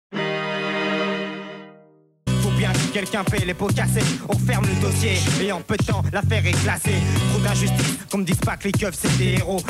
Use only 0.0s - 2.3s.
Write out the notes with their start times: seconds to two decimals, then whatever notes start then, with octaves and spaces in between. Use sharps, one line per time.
0.13 D#3 G3 D#4 D#5 F5 B5